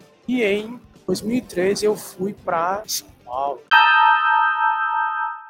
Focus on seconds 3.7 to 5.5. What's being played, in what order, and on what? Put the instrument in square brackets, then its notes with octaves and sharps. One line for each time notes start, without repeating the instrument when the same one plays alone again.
[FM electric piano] A5 A#5 D#6 E6 G6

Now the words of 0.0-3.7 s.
e em 2013 eu fui para São Paulo.